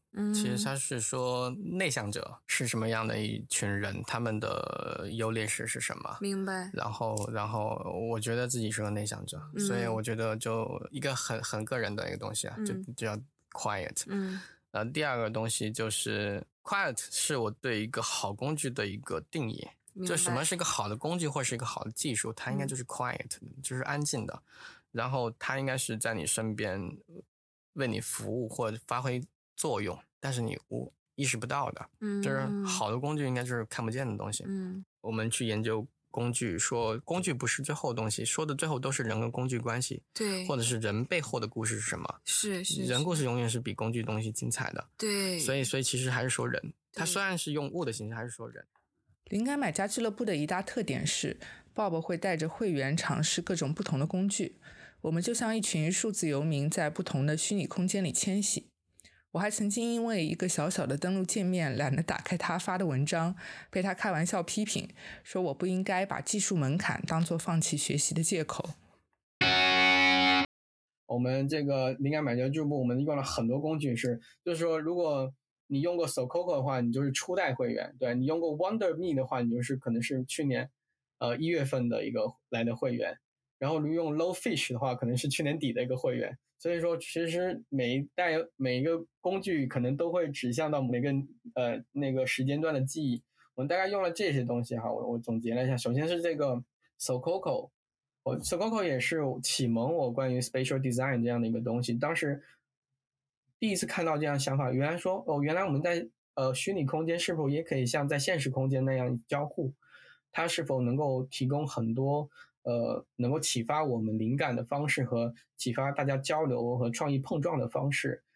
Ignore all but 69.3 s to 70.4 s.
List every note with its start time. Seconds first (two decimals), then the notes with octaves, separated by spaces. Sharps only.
69.42 C#4 F#4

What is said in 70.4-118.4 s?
我们这个灵感买家俱乐部，我们用了很多工具是，就是说，如果 你用过 SoCoco 的话，你就是初代会员；对你用过 Wonder Me 的话，你就是可能是去年 呃一月份的一个来的会员。然后如用 Low Fish 的话，可能是去年底的一个会员。所以说，其实每一代每一个工具可能都会指向到每个呃那个时间段的记忆。我们大概用了这些东西哈，我我总结了一下，首先是这个 SoCoco。我 SoCoco 也是启蒙我关于 spatial design 这样的一个东西。当时第一次看到这样想法，原来说哦，原来我们在呃虚拟空间是否也可以像在现实空间那样交互？它是否能够提供很多呃能够启发我们灵感的方式和启发大家交流和创意碰撞的方式？